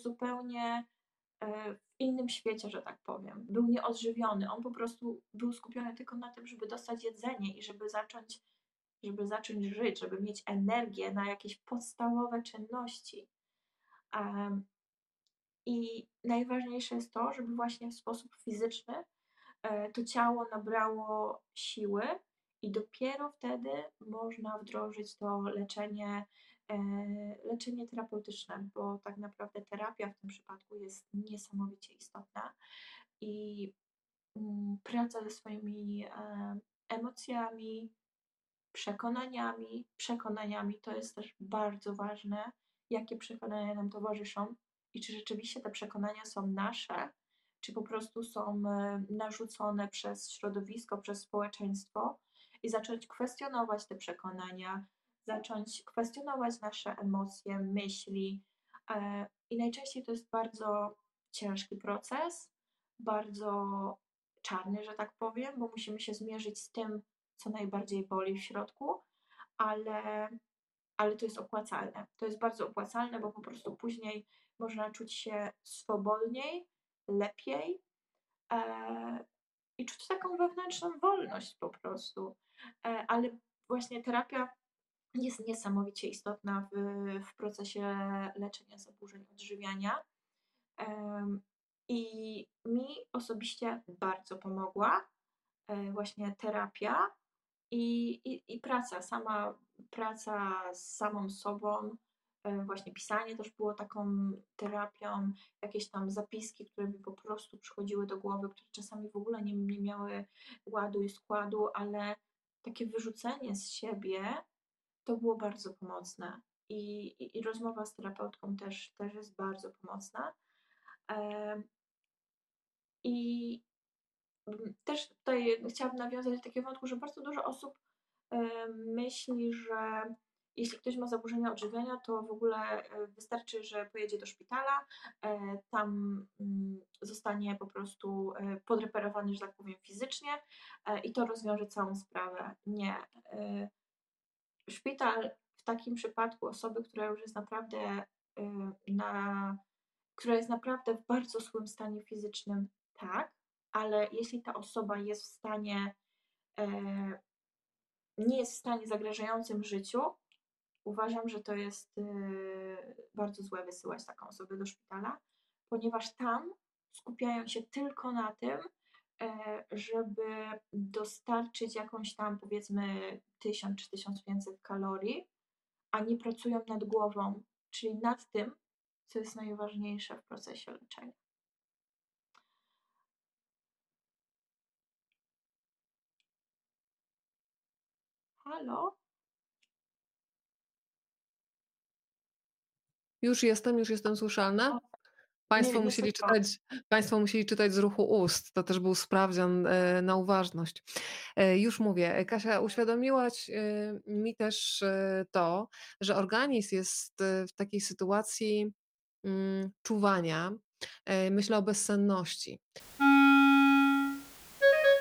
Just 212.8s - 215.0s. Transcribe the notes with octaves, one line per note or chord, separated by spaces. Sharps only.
C#4
C#5
D#5
C#5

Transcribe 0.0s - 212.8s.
zupełnie w innym świecie, że tak powiem. Był nieodżywiony. On po prostu był skupiony tylko na tym, żeby dostać jedzenie i żeby zacząć, żeby zacząć żyć, żeby mieć energię na jakieś podstawowe czynności. I najważniejsze jest to, żeby właśnie w sposób fizyczny e, to ciało nabrało siły i dopiero wtedy można wdrożyć to leczenie E, leczenie terapeutyczne, bo tak naprawdę terapia w tym przypadku jest niesamowicie istotna i mm, praca ze swoimi e, emocjami, przekonaniami. Przekonaniami to jest też bardzo ważne, jakie przekonania nam towarzyszą i czy rzeczywiście te przekonania są nasze, czy po prostu są e, narzucone przez środowisko, przez społeczeństwo i zacząć kwestionować te przekonania, zacząć kwestionować nasze emocje, myśli. E, I najczęściej to jest bardzo ciężki proces, bardzo czarny, że tak powiem, bo musimy się zmierzyć z tym, co najbardziej boli w środku, ale, ale to jest opłacalne. To jest bardzo opłacalne, bo po prostu później można czuć się swobodniej, lepiej e, i czuć taką wewnętrzną wolność po prostu. E, ale właśnie terapia jest niesamowicie istotna w, w procesie leczenia zaburzeń odżywiania. I mi osobiście bardzo pomogła e, właśnie terapia i, i, i praca, sama praca z samą sobą, e, właśnie pisanie też było taką terapią, jakieś tam zapiski, które mi po prostu przychodziły do głowy, które czasami w ogóle nie, nie miały ładu i składu, ale takie wyrzucenie z siebie to było bardzo pomocne. I, i, i rozmowa z terapeutką też, też jest bardzo pomocna. I też tutaj chciałabym nawiązać do takiego wątku, że bardzo dużo osób myśli, że jeśli ktoś ma zaburzenia odżywiania, to w ogóle e, wystarczy, że pojedzie do szpitala, e, tam mm, zostanie po prostu e, podreperowany, że tak powiem, fizycznie i to rozwiąże całą sprawę. Nie szpital w takim przypadku osoby, która już jest naprawdę y, na, która jest naprawdę w bardzo złym stanie fizycznym, tak, ale jeśli ta osoba jest w stanie, e, nie jest w stanie zagrażającym życiu, uważam, że to jest y, bardzo złe wysyłać taką osobę do szpitala, ponieważ tam skupiają się tylko na tym, żeby dostarczyć jakąś tam powiedzmy 1000 czy 1500 kalorii, a nie pracują nad głową, czyli nad tym, co jest najważniejsze w procesie leczenia. Halo? Już jestem, już jestem słyszalna. Państwo musieli, czytać, państwo musieli czytać z ruchu ust. To też był sprawdzian e, na uważność. E, już mówię, Kasia, uświadomiłaś e, mi też to, że organizm jest w takiej sytuacji mm, czuwania myślę o bezsenności.